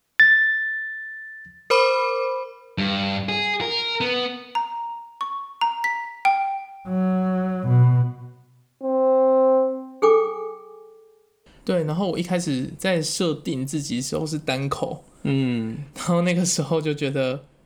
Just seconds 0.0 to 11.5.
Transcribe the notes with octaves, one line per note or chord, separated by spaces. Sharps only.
A6
A#4 C5 B5 D6
G2
G#4
A#4
B3
A#5
C#6
A#5
B6
G5
F#3
B2
C4
G#4 A4 G5 G#5 D6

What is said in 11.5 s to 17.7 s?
对，然后我一开始在设定自己的时候是单口，嗯，然后那个时候就觉得